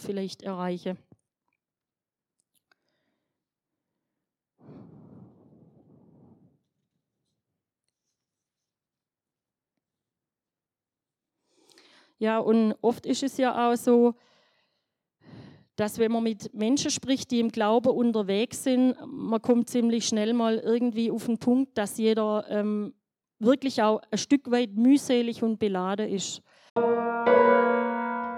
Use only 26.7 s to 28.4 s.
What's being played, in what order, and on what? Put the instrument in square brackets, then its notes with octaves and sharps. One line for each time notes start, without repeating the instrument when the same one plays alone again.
[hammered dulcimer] A#3
[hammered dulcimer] A#3 [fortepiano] B4 C#5